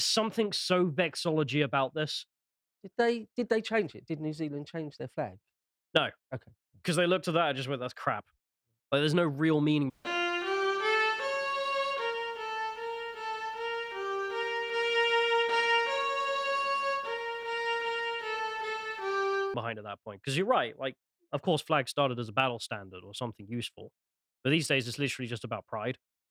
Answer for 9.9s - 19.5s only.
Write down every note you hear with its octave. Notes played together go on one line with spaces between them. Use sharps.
F4
G4
A4
C#5
A#4
A4
A#4
A4
A#4
G4
A#4
A#4
A#4
C#5
A#4
A#4
A#4
A4
A4
G4